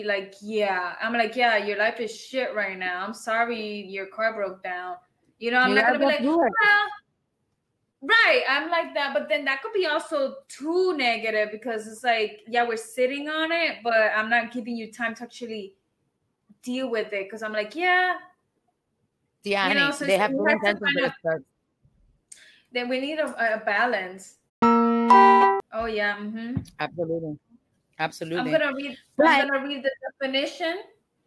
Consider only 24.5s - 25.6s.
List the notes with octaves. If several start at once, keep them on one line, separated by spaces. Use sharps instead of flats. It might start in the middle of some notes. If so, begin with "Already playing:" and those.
A#3 A#5 E6
G4 B5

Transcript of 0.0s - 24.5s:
like, yeah. I'm like, yeah, your life is shit right now. I'm sorry your car broke down. You know, I'm You not to be like, well, right. I'm like that, but then that could be also too negative because it's like, yeah, we're sitting on it, but I'm not giving you time to actually deal with it because I'm like, yeah, Yeah, You know, so they have to kind of- then we need a, a balance.